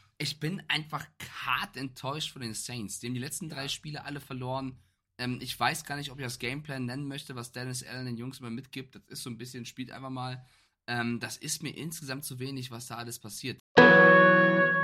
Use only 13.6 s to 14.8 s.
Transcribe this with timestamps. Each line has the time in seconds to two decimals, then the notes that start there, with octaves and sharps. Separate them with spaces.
13.78 E3 F#3 B3 C#5 G#6